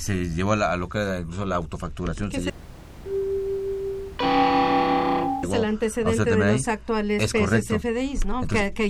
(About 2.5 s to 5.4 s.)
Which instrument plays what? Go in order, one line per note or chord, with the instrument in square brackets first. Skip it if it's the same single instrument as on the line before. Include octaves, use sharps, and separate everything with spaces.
[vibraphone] G4
[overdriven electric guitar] F3 B4 [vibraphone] C#4 G5 G#5